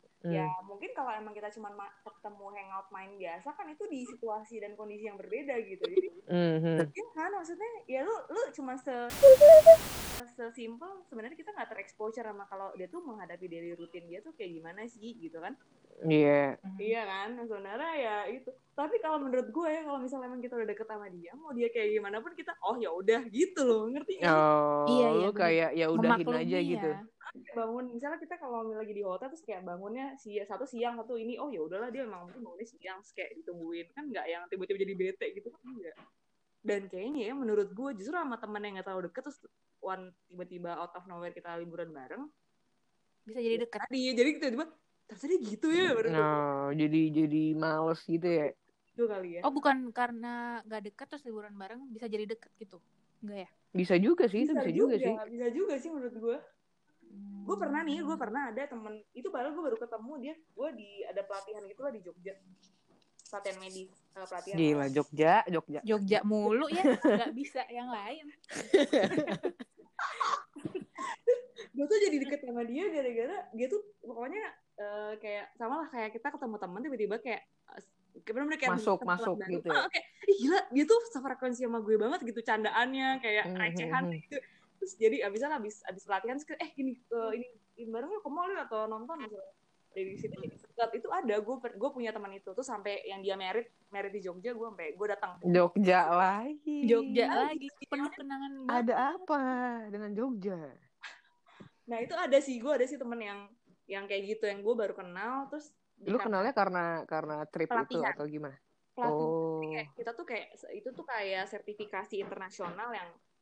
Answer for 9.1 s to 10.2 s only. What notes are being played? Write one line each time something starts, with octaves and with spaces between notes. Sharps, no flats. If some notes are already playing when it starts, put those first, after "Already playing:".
C#5
C5
D5
E5
D#5
E5